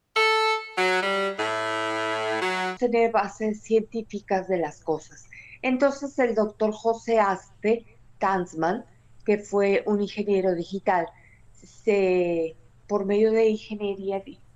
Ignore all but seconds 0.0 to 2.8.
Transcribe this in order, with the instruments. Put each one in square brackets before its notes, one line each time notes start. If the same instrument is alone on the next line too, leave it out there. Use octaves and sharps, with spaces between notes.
[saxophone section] A4
F#3
G3
A2
F#3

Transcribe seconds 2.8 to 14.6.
tener bases científicas de las cosas. Entonces el doctor José Aste Tanzman, que fue un ingeniero digital, se, por medio de ingeniería